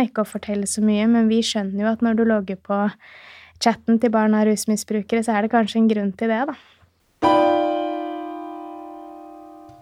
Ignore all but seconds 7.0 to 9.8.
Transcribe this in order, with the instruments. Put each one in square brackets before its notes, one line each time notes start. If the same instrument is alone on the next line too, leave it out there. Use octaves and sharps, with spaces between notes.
[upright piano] D#4 F4 D5 G5 B5